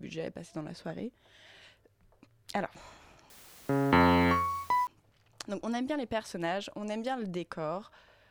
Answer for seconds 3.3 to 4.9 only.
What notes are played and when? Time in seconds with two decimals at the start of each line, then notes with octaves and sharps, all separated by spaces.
3.69 C#3
3.92 F2
4.31 C#6
4.70 B5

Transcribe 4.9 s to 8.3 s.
donc on aime bien les personnages, on aime bien le décor,